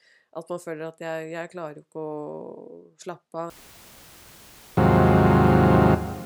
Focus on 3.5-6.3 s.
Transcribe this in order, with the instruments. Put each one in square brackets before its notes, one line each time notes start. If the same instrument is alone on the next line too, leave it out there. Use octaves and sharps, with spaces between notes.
[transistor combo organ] D#2 G#2 C3 F3 F#3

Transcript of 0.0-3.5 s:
At man føler at jeg, jeg klarer ikke å slappe av.